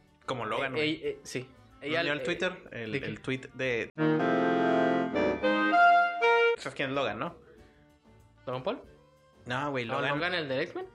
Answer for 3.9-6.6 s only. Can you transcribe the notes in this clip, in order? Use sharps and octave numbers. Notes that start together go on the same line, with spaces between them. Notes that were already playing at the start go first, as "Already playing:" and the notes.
A#2 D#3
C3 F3 G#3 A3 C4 E4
D2 G#2 C3 F#3 B3 D5
G#3 D#4 C5
F5
A#4